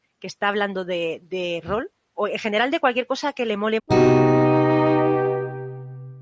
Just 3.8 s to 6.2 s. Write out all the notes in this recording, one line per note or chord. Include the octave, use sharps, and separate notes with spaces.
C3 B3 D#4 F#4 G4